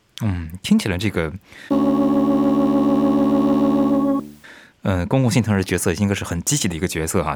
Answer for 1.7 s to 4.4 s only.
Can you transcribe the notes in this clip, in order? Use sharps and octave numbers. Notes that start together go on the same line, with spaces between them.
D2 C#4